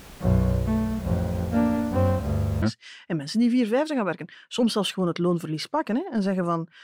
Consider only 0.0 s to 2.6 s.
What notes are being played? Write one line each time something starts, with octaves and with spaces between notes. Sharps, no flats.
B1 F#2
A3
A1 F2
A#3 D4
F#2 C4
D2 G2